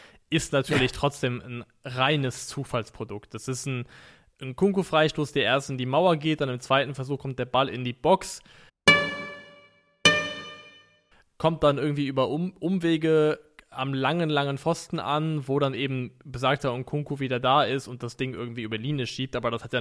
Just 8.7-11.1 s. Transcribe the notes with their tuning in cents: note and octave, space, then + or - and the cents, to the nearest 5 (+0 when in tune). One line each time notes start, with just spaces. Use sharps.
D5 -25
D5 +35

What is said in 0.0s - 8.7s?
ist natürlich trotzdem ein reines Zufallsprodukt. Das ist ein, ein Kunku-Freistoß, der erst in die Mauer geht, dann im zweiten Versuch kommt der Ball in die Box,